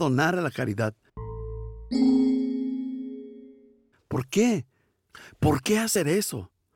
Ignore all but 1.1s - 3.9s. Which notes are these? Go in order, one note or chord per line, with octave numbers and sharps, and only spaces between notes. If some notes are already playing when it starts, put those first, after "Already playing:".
A1
A#3 C4 C#4 G#4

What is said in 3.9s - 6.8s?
¿Por qué? ¿Por qué hacer eso?